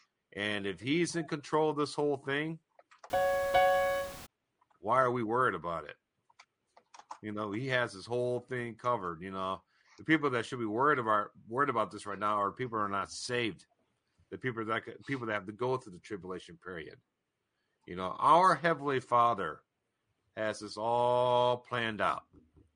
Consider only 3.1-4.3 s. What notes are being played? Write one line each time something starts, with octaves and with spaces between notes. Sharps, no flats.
C#5 F#5
C#5 F#5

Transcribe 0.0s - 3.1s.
And if he's in control of this whole thing,